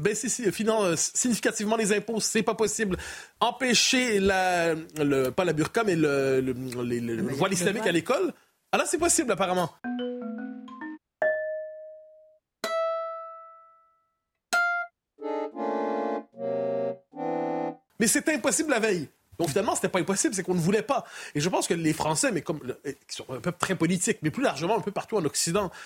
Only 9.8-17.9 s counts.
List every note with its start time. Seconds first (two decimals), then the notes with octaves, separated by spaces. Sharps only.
9.84 B3
9.99 B4
10.22 A3
10.38 C4
10.68 C6
10.81 D#4
11.22 D#5
12.64 E5
14.53 F5
15.21 D4 D#4 G#4 A4
15.54 A3 A#3 C#4 D4 F4
16.35 C3 F#3 A#3
17.14 E3 B3 C4 D4